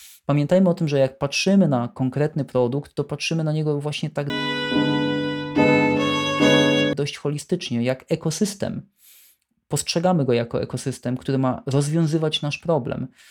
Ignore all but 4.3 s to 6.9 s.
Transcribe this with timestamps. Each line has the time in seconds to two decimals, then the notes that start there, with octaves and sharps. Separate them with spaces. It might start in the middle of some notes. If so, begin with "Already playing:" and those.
Already playing: D3 G#3 B3 B4
4.71 D3 G#3 B3
5.55 D3 G#3 B3 A4
5.98 C#5
6.40 D3 G#3 B3 C#5